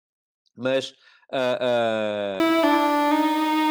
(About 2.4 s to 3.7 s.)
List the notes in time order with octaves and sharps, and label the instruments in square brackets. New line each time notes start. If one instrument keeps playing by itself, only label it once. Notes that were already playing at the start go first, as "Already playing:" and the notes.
Already playing: [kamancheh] E4
D4
D#4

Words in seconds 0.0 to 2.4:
mas uh,